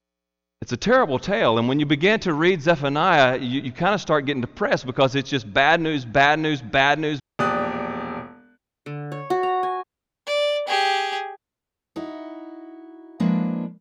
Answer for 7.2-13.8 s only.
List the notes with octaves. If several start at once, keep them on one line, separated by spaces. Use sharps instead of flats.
E1 A#1 G4 D5 D#6 F#6
D3
C#5
F#4
A#5
G#5
D5
G4 G#4
D#4 E4 F#4
F3 G#3 A#3 D4 E4 B4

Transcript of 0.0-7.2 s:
It's a terrible tale, and when you begin to read Zephaniah, you, you kind of start getting depressed because it's just bad news, bad news, bad news,